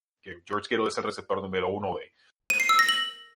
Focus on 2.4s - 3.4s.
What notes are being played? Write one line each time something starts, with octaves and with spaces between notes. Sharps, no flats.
D#7
C7
E6
A#6
F#7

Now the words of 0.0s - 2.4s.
George Kittle es el receptor número uno de,